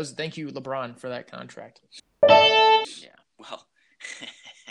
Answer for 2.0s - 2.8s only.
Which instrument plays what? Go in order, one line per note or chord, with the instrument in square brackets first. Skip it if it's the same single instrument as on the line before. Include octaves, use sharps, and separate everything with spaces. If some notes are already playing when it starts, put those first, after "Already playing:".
[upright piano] D5
[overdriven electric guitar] A4 [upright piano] E5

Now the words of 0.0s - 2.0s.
That was thank you, LeBron, for that contract.